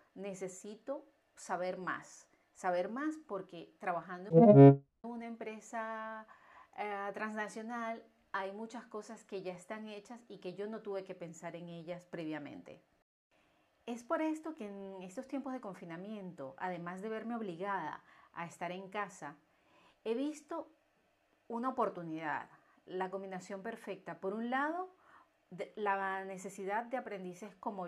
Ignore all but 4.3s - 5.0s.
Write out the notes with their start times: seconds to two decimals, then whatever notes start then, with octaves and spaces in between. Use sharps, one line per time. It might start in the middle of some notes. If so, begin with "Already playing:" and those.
4.33 E3
4.39 A#3
4.45 G#3
4.52 C#3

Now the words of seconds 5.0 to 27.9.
en una empresa eh, transnacional hay muchas cosas que ya están hechas y que yo no tuve que pensar en ellas previamente. Es por esto que en estos tiempos de confinamiento, además de verme obligada a estar en casa, he visto una oportunidad, la combinación perfecta. Por un lado, la necesidad de aprendices como